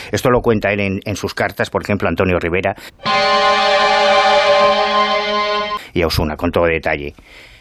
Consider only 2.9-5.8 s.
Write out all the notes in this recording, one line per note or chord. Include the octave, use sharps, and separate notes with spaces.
G#3 D5 G5 G#5 C6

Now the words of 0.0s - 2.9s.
Esto lo cuenta él en, sus cartas, por ejemplo, Antonio Rivera